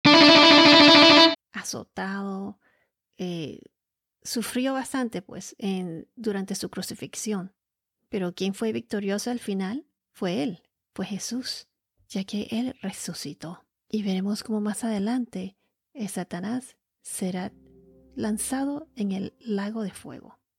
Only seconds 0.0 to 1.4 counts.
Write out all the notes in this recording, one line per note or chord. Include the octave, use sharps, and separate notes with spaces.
D4
E4
D4
E4
D4
E4
D4
E4
D4
E4
D4
E4
D4
E4
D4
E4